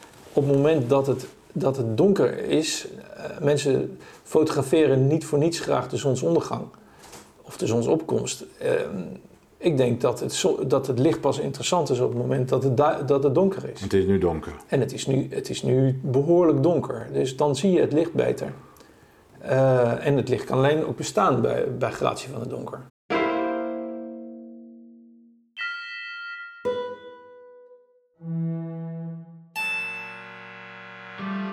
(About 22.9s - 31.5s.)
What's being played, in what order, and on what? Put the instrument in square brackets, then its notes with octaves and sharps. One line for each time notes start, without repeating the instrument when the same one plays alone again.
[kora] A#3 E4 G4 C5
[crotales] F6 A#6 B6 E7 G7
[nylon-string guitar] B4
[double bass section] E3
[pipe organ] A#2 F#3 [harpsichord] A5
[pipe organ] F3 A3 [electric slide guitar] G3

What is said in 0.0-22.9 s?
op het moment dat het, dat het donker is, eh, mensen fotograferen niet voor niets graag de zonsondergang of de zonsopkomst. Eh, Ik denk dat het, zo- dat het licht pas interessant is op het moment dat het, dat het donker is. Het is nu donker. En het is, nu, het is nu behoorlijk donker. Dus dan zie je het licht beter. Eh, en het licht kan alleen ook bestaan bij, bij gratie van het donker.